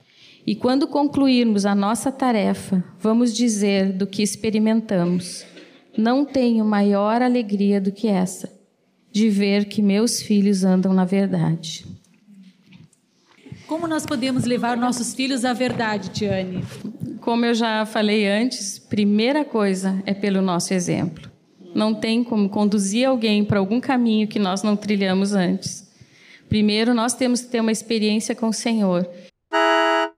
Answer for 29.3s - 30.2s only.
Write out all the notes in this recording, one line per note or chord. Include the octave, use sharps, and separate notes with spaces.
E4 G#4 A#5 F#6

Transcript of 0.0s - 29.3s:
E quando concluirmos a nossa tarefa, vamos dizer do que experimentamos: Não tenho maior alegria do que essa, de ver que meus filhos andam na verdade. Como nós podemos levar nossos filhos à verdade, Tiane? Como eu já falei antes, primeira coisa é pelo nosso exemplo. Não tem como conduzir alguém para algum caminho que nós não trilhamos antes. Primeiro, nós temos que ter uma experiência com o Senhor